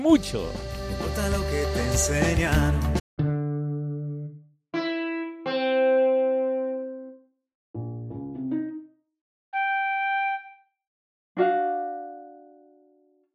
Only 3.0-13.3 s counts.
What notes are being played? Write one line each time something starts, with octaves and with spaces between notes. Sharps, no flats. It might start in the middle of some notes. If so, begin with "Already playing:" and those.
D3
E4
C4
A#1
C#2
C3
D#4
G5
D4 F#4 F5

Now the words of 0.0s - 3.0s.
mucho. No importa lo que te enseñan,